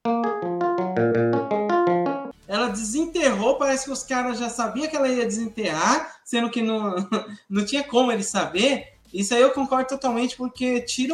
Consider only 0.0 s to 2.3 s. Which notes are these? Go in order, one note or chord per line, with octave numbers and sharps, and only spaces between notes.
A#3
G#4
F3
F4
F#3
A#2
A#2
C#4
G#3
F4
F3
C#4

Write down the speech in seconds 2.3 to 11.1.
ela desenterrou, parece que os caras já sabiam que ela ia desenterrar, sendo que não, não tinha como ele saber. Isso aí eu concordo totalmente, porque tira